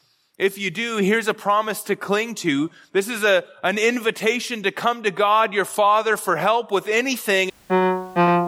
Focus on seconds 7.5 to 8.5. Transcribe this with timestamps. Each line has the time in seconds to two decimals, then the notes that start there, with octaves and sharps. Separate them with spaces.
7.71 F#3
8.17 F3